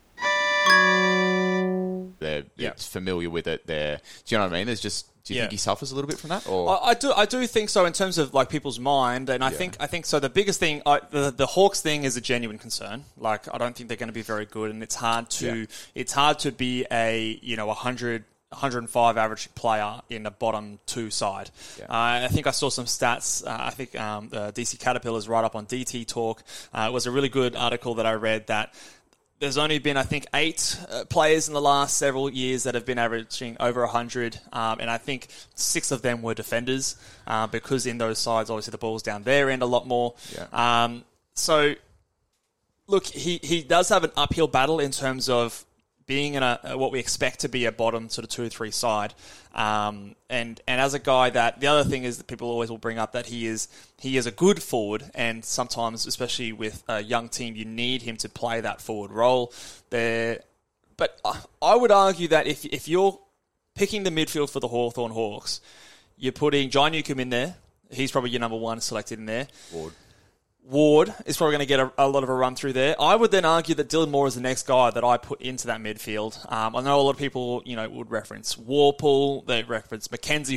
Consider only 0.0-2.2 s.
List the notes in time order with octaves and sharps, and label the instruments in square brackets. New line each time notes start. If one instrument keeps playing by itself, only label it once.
[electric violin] D5 B5
[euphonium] F#3 [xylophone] C#6 G#6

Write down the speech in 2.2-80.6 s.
They're, Yeah. familiar with it. They're, do you know what I mean? There's just. Do you Yeah. think he suffers a little bit from that? Or I, I do, I do think so in terms of like people's mind, and I Yeah. think, I think so. The biggest thing, I, the the Hawks thing is a genuine concern. Like, I don't think they're going to be very good, and it's hard to, it's hard to be a you know a hundred. 105 average player in a bottom two side. Yeah. Uh, I think I saw some stats. Uh, I think um, uh, DC Caterpillars right up on DT Talk. Uh, it was a really good article that I read that there's only been, I think, eight uh, players in the last several years that have been averaging over 100, um, and I think six of them were defenders uh, because in those sides, obviously, the ball's down their end a lot more. Yeah. Um, so, look, he, he does have an uphill battle in terms of being in a what we expect to be a bottom sort of two or three side, um, and and as a guy that the other thing is that people always will bring up that he is he is a good forward, and sometimes especially with a young team you need him to play that forward role. There, but I- would argue that if if you're picking the midfield for the Hawthorn Hawks, you're putting John Newcombe in there. He's probably your number one selected in there. Ward is probably going to get a, a lot of a run through there. I would then argue that Dylan Moore is the next guy that I put into that midfield. Um, I know a lot of people, you know, would reference Worpel, they reference Mackenzie,